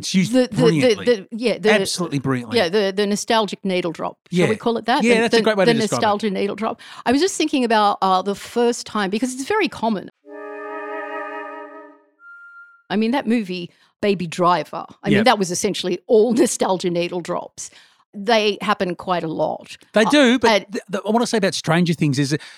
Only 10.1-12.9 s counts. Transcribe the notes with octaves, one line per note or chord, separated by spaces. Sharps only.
D4 D#4 G#4 D5
F6